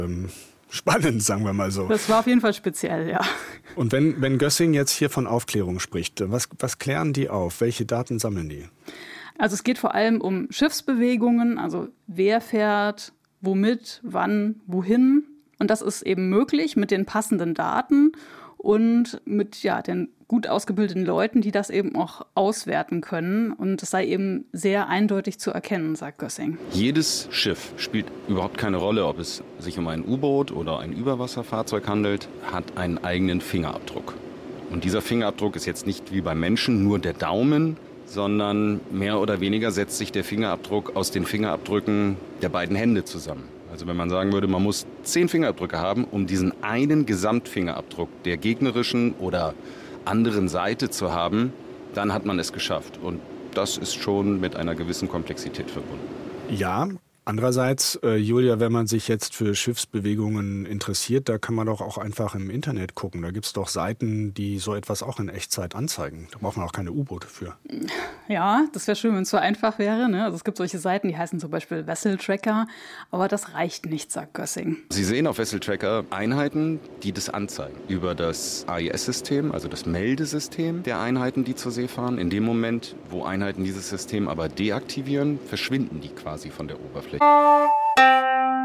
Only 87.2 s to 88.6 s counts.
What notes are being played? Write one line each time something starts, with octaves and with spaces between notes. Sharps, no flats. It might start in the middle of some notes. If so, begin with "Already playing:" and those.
Already playing: D4 A5
C4 G5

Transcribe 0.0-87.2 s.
ähm, spannend, sagen wir mal so. Das war auf jeden Fall speziell, ja. Und wenn, wenn Gössing jetzt hier von Aufklärung spricht, was, was klären die auf? Welche Daten sammeln die? Also es geht vor allem um Schiffsbewegungen, also wer fährt, womit, wann, wohin. Und das ist eben möglich mit den passenden Daten und mit ja, den gut ausgebildeten Leuten, die das eben auch auswerten können. Und es sei eben sehr eindeutig zu erkennen, sagt Gössing. Jedes Schiff spielt überhaupt keine Rolle, ob es sich um ein U-Boot oder ein Überwasserfahrzeug handelt, hat einen eigenen Fingerabdruck. Und dieser Fingerabdruck ist jetzt nicht wie beim Menschen nur der Daumen, sondern mehr oder weniger setzt sich der Fingerabdruck aus den Fingerabdrücken der beiden Hände zusammen. Also wenn man sagen würde, man muss zehn Fingerabdrücke haben, um diesen einen Gesamtfingerabdruck der gegnerischen oder anderen Seite zu haben, dann hat man es geschafft. Und das ist schon mit einer gewissen Komplexität verbunden. Ja, Andererseits, äh, Julia, wenn man sich jetzt für Schiffsbewegungen interessiert, da kann man doch auch einfach im Internet gucken. Da gibt es doch Seiten, die so etwas auch in Echtzeit anzeigen. Da braucht man auch keine U-Boote für. Ja, das wäre schön, wenn es so einfach wäre. Ne? Also es gibt solche Seiten, die heißen zum Beispiel Vessel Tracker, aber das reicht nicht, sagt Gössing. Sie sehen auf Vessel Tracker Einheiten, die das anzeigen. Über das AIS-System, also das Meldesystem der Einheiten, die zur See fahren. In dem Moment, wo Einheiten dieses System aber deaktivieren, verschwinden die quasi von der Oberfläche.